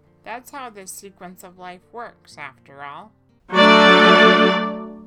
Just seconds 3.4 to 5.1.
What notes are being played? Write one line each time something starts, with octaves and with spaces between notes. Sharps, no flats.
F#3 A3 D4 D5